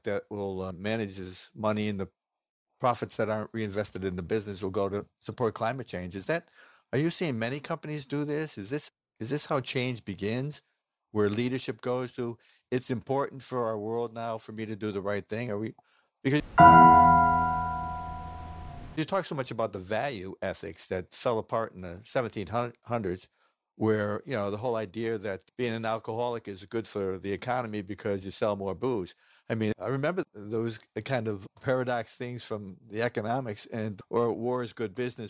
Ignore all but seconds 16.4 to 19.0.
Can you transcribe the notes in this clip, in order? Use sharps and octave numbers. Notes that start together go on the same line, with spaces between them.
E2 F5 F#5 B5 F6